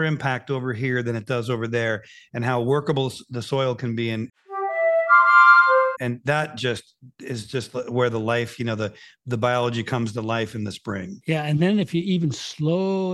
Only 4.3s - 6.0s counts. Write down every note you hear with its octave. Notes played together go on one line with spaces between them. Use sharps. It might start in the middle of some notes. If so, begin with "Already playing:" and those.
G4
E5
C6 D6 F6
C6 D6 F6
C5